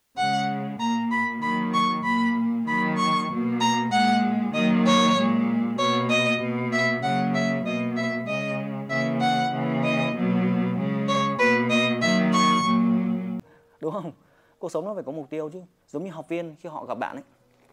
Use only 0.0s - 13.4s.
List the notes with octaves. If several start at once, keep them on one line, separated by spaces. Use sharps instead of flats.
C#3 G#3 F#5
A#2 A#3 A#5
B5
D#3 F#3 A#3 B5
C#6
A#2 A#3 B5
D#3 F#3 A#3 B5
C#6
B2 A#3
A#5
A#2 G#3 F#5
D#3 F#3 A#3 D#5
C#5
A#2 G#3
B2 A#3 C#5
D#5
B2 A#3
E5
C#3 F#3 A#3 F#5
E5
B2 A#3 D#5
E5
C#3 G#3 D#5
C#3 E3 A#3 E5
F#5
C#3 E3 A#3
D#5
B2 F#3 A#3
C#3 G#3
C#5
B2 A#3 B4
D#5
D#3 F#3 A#3 E5
C#6
A#2 F#3 A#3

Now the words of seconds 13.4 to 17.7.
Đúng không? Cuộc sống nó phải có mục tiêu chứ. Giống như học viên khi họ gặp bạn ấy